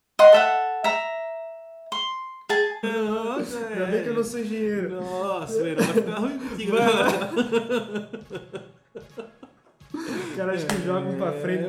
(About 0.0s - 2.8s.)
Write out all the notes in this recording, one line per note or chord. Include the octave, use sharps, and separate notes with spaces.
D#5 F#5 C6
A4 E5 F#5
E5 A#5
C6
G#4 G#5 A5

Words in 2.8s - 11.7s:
né? Nossa, Ainda bem que eu não sou engenheiro. Nossa, velho, vai ficar ruim contigo. Os caras acho que jogam pra frente, né?